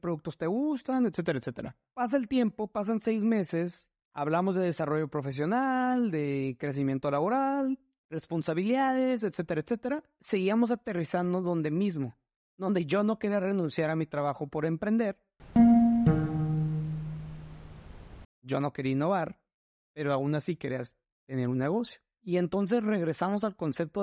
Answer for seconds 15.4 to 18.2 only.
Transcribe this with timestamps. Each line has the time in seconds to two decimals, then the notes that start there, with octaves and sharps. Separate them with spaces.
15.56 A#3
16.06 D#3